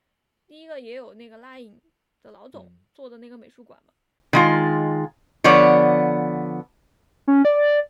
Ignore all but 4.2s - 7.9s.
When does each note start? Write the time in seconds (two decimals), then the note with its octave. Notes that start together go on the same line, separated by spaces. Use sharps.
4.33 D#3 G#3 F4
5.44 D3 F3 B3 C#5 D5
7.28 C#4
7.45 D5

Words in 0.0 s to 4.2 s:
第一个也有那个拉影的老总做的那个美术馆嘛，